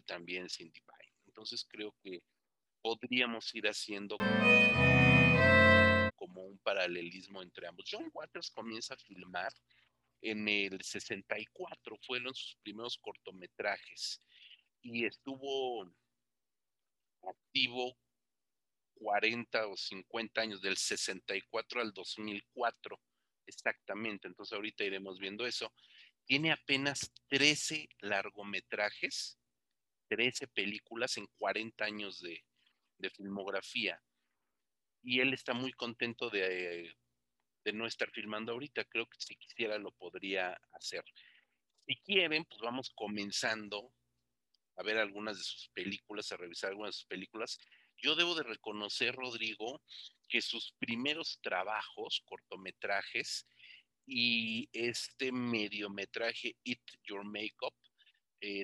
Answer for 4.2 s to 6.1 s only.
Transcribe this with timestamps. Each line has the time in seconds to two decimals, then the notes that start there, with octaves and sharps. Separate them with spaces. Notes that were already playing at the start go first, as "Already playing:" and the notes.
Already playing: A2 G3 B3 A4 C5
4.41 B4 D#5
4.73 E2 C3 E3 G3 B3 B4 D#5
5.35 F#2 D#3 A3 C5 E5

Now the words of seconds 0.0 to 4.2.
también sin Divine. Entonces creo que podríamos ir haciendo